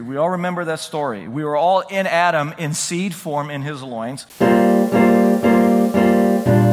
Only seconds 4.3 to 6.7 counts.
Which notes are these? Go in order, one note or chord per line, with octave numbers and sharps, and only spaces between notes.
G3 A#3 F4 C5
G3 A#3 F4 C5
G3 A#3 F4 C5
G3 A#3 F4 C5
A#2 G3 D4 F4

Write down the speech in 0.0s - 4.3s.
We all remember that story. We were all in Adam in seed form in his loins.